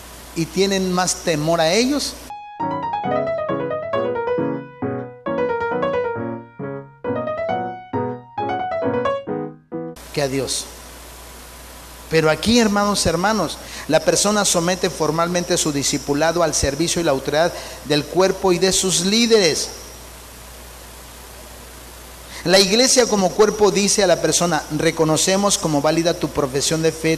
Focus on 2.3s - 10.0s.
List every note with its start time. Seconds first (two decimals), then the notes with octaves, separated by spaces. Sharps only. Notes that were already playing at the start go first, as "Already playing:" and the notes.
Already playing: G#5
2.60 D#3 F#3 C#4 A#5
2.71 B5
2.83 A#5
2.93 G#5
3.04 C#3 G#3 B3 F#5
3.11 D#5
3.15 E5
3.27 E5
3.38 D#5
3.49 C#3 E3 G#3 C#4 C#5
3.60 B4
3.70 D#5
3.82 E5
3.93 A#2 G#3 B3 C#5
4.04 B4
4.15 A#4
4.27 B4
4.38 C#3 E3 A#3 C#4
4.82 B2 G#3 C#4
5.26 E3 A#3 C#4 C#5
5.38 B4
5.49 A#4
5.60 A#4
5.71 D#3 F#3 B3 B4
5.82 C#5
5.93 B4
6.04 A#4
6.15 A#2 A#3 C#4
6.59 C#3 G#3 C#4
7.04 B2 A#3 C#4 B4
7.16 D#5
7.27 D#5
7.37 E5
7.49 A#2 F#3 B3 F#5
7.93 B2 G#3 B3 A#5
8.37 A#2 G#3 C#4 G#5
8.49 F#5
8.59 F#5
8.71 E5
8.82 B2 A#3 C#4 B4
8.94 B4
9.05 C#5
9.27 D#3 G#3 B3
9.72 E3 B3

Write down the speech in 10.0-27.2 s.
que a Dios. Pero aquí, hermanos, hermanos, la persona somete formalmente su discipulado al servicio y la autoridad del cuerpo y de sus líderes. La iglesia como cuerpo dice a la persona, reconocemos como válida tu profesión de fe,